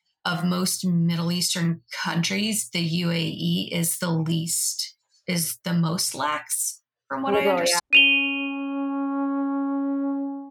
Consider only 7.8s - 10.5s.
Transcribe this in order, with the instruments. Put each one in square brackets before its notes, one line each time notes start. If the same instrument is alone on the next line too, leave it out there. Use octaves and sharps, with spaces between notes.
[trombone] C#4 [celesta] D#7 F7 G7